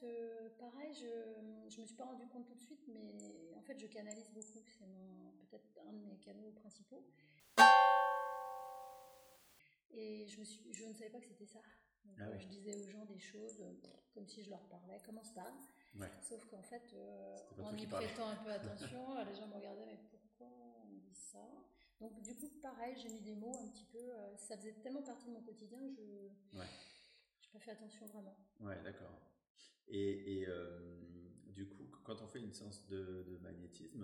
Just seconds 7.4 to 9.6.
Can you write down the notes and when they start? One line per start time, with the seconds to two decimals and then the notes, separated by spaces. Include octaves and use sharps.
7.58 C5 C#5 G5 A5